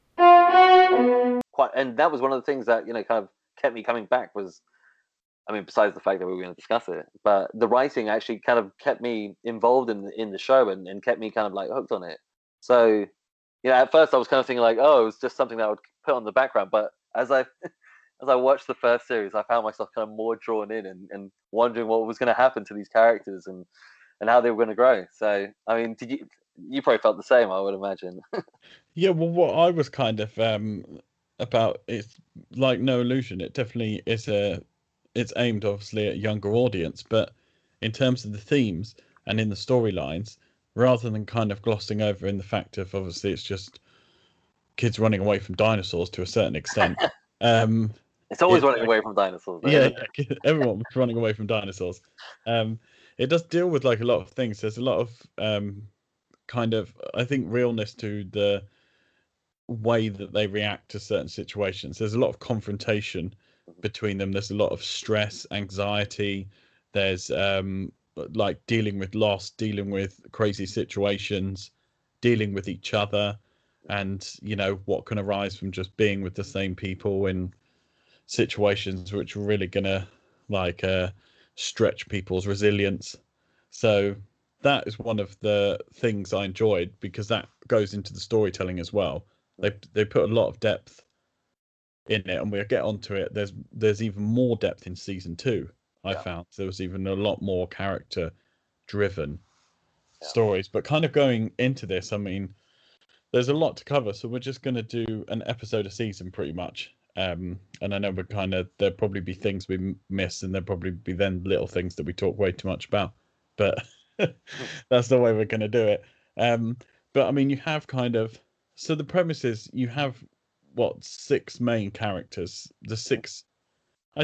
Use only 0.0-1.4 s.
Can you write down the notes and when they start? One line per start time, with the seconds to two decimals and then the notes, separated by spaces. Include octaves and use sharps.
0.19 F4
0.49 F#4
0.96 B3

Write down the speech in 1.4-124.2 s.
quite, and that was one of the things that you know kind of kept me coming back was I mean, besides the fact that we were going to discuss it, but the writing actually kind of kept me involved in the, in the show and, and kept me kind of like hooked on it. So, you know, at first I was kind of thinking like, oh, it was just something that I would put on the background. But as I as I watched the first series, I found myself kind of more drawn in and, and wondering what was going to happen to these characters and and how they were going to grow. So, I mean, did you you probably felt the same? I would imagine. yeah, well, what I was kind of um about it's like no illusion. It definitely is a it's aimed obviously at a younger audience, but in terms of the themes and in the storylines, rather than kind of glossing over in the fact of obviously it's just kids running away from dinosaurs to a certain extent. um, it's always it, running away from dinosaurs. Though, yeah, yeah, everyone was running away from dinosaurs. Um, it does deal with like a lot of things. There's a lot of um, kind of I think realness to the way that they react to certain situations. There's a lot of confrontation between them. There's a lot of stress, anxiety. There's um, like dealing with loss, dealing with crazy situations, dealing with each other, and you know what can arise from just being with the same people in situations which are really gonna like uh, stretch people's resilience. So that is one of the things I enjoyed because that goes into the storytelling as well. They they put a lot of depth in it, and we'll get onto it. There's there's even more depth in season two. I yeah. found there was even a lot more character driven yeah. stories. But kind of going into this, I mean, there's a lot to cover, so we're just going to do an episode a season pretty much. Um, and I know we're kind of there'll probably be things we miss, and there'll probably be then little things that we talk way too much about. But that's the way we're going to do it. Um, but I mean, you have kind of so the premise is you have what six main characters. The six, I